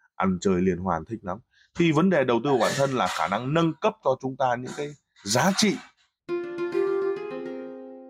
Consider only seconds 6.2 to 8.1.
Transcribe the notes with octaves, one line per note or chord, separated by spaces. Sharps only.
F4
D4
F4
F4 G4
F4
F4
G#4
C4
A#4